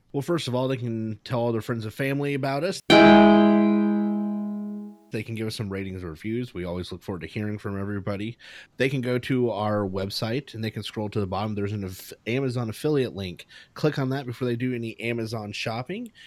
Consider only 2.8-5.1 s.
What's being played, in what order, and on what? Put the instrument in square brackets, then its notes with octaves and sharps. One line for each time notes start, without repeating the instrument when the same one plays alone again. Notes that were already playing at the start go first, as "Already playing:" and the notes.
[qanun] G#3 E4 G5